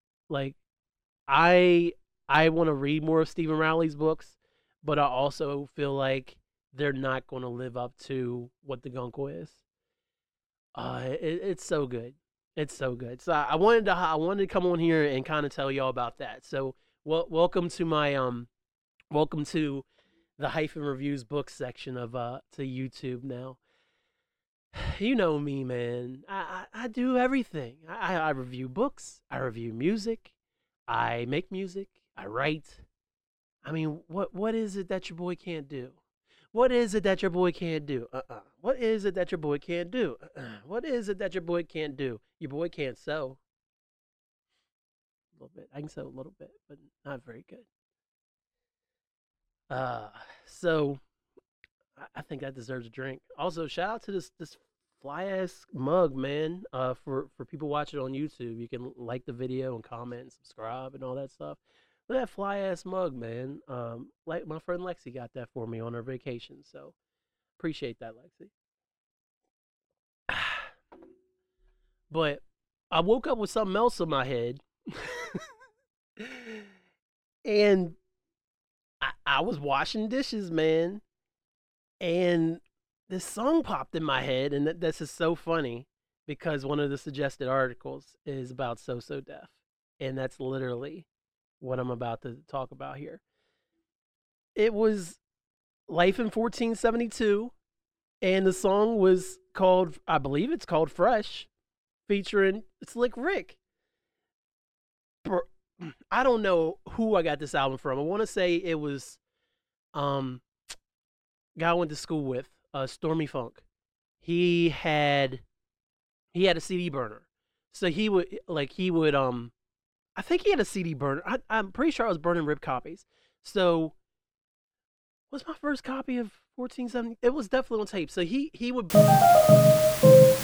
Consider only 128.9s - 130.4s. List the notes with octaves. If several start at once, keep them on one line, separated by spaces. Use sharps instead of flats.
C3 D#3 G#3 D#5
G5
F5
D#5
C3 D#3 G#3 D#5
C3 D#3 G#3 C5